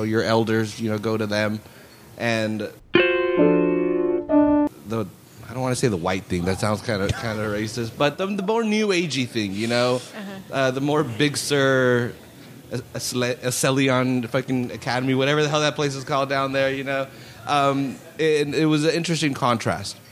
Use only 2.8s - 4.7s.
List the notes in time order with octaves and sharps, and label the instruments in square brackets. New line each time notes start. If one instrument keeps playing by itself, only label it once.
[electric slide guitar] F4 F#4 C5
[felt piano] F3 D4 A4
[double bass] D4 [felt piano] D#5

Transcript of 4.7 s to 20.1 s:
the I don't want to say the white thing that sounds kind of kind of racist, but the, the more new agey thing, you know, uh, the more Big Sur, Esalen fucking Academy, whatever the hell that place is called down there, you know, um, it, it was an interesting contrast.